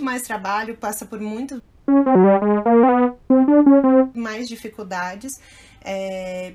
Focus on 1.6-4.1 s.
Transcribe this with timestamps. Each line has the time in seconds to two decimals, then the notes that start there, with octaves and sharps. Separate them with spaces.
1.88 C#4
2.06 C4
2.15 F#3
2.24 G3
2.42 G#3
2.66 A#3
2.83 C4
2.89 B3
3.30 C4
3.48 D4
3.66 C#4
3.84 C4